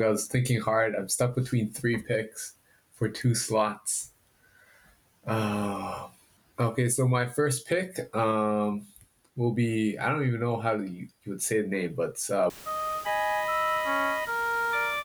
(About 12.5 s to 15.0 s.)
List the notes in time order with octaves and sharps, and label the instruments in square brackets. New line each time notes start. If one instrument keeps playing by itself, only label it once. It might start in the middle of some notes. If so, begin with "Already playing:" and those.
[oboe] D#5
[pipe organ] D#5 B5 [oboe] G#5
[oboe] E6
C#4
A#4
[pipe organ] D5 D6